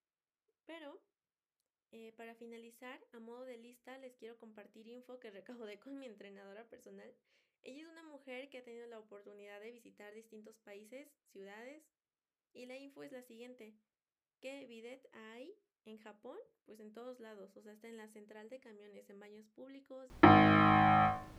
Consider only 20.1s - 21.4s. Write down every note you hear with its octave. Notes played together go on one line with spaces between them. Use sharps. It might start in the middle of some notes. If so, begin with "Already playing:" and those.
G#1